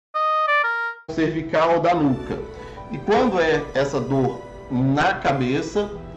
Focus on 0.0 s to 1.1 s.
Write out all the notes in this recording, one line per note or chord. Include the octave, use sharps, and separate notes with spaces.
D#5
D5
A#4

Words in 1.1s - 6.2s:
cervical ou da nuca. E quando é essa dor na cabeça,